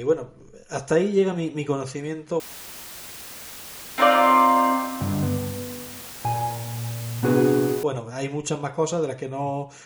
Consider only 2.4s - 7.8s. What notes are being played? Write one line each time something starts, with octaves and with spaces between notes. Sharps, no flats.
C4 D#4 F4 D5
C#2 G2 D3
B3
A#2 G#5
C3 B3 D4 F#4 G#4 B4